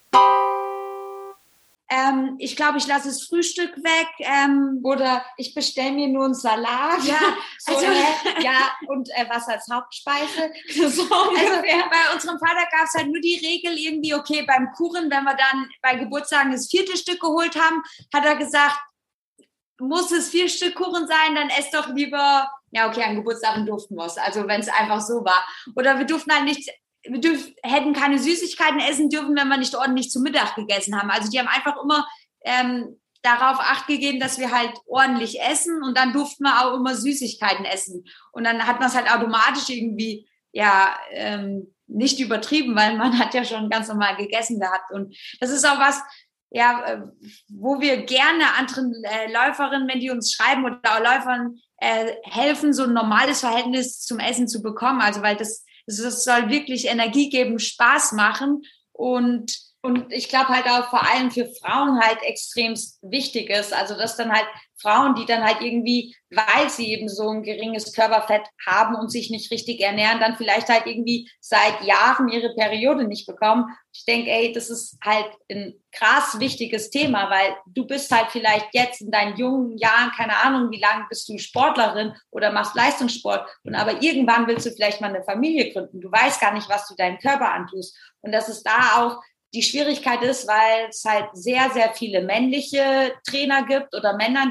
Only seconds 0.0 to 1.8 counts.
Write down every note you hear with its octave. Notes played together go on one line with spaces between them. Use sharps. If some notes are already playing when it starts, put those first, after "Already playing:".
G4 C5 B5 D#6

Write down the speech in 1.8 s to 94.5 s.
ähm, ich glaube, ich lasse das Frühstück weg ähm, oder ich bestelle mir nur einen Salat. Ja, so, also, äh, ja und äh, was als Hauptspeise. so also bei unserem Vater gab es halt nur die Regel irgendwie, okay, beim Kuchen, wenn wir dann bei Geburtstagen das vierte Stück geholt haben, hat er gesagt, muss es vier Stück Kuchen sein, dann ess doch lieber, ja okay, an Geburtstagen durften wir es, also wenn es einfach so war. Oder wir durften halt nicht wir dürf, hätten keine Süßigkeiten essen dürfen, wenn wir nicht ordentlich zu Mittag gegessen haben. Also die haben einfach immer ähm, darauf acht gegeben, dass wir halt ordentlich essen und dann durften wir auch immer Süßigkeiten essen. Und dann hat man es halt automatisch irgendwie ja ähm, nicht übertrieben, weil man hat ja schon ganz normal gegessen gehabt. Und das ist auch was, ja, äh, wo wir gerne anderen äh, Läuferinnen, wenn die uns schreiben oder auch Läufern äh, helfen, so ein normales Verhältnis zum Essen zu bekommen. Also weil das es soll wirklich Energie geben, Spaß machen und und ich glaube halt auch vor allem für Frauen halt extrem wichtig ist. Also dass dann halt Frauen, die dann halt irgendwie, weil sie eben so ein geringes Körperfett haben und sich nicht richtig ernähren, dann vielleicht halt irgendwie seit Jahren ihre Periode nicht bekommen. Ich denke, ey, das ist halt ein krass wichtiges Thema, weil du bist halt vielleicht jetzt in deinen jungen Jahren, keine Ahnung, wie lange bist du Sportlerin oder machst Leistungssport und aber irgendwann willst du vielleicht mal eine Familie gründen. Du weißt gar nicht, was du deinem Körper antust. Und das ist da auch die Schwierigkeit ist, weil es halt sehr, sehr viele männliche Trainer gibt oder Männer in